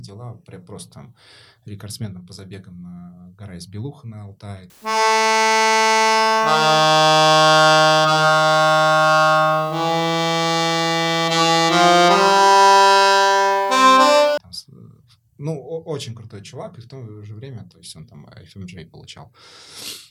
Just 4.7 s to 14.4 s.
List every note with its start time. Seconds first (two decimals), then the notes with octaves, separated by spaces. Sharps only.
4.84 A3
6.45 D#3
8.06 D#3
9.68 E3
11.29 E3
11.70 F3
12.09 G3
13.71 C4
13.98 D4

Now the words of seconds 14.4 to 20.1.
Там, ну, очень крутой чувак, и в то же время, то есть он там FMJ получал.